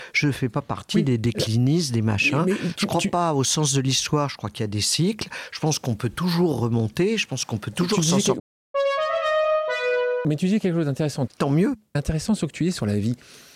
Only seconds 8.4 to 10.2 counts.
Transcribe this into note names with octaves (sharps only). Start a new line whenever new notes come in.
C#5
C#5
D#5
E5
D#5
B4